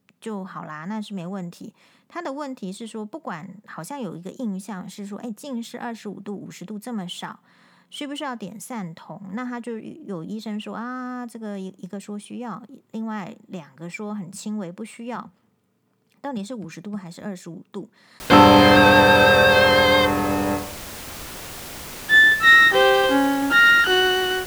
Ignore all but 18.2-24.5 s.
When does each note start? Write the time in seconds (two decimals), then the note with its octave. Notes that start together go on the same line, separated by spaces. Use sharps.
18.31 E1 G2 C5 E6
22.10 A6
22.41 E6 A#6
22.73 G4 C5
23.12 C#4
23.51 F6 A#6
23.87 F#4 F#6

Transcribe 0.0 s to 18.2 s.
就好啦，那是没问题。他的问题是说，不管好像有一个印象是说，哎，近视二十五度、五十度这么少，需不需要点散瞳？那他就有医生说啊，这个一一个说需要，另外两个说很轻微不需要。到底是五十度还是二十五度？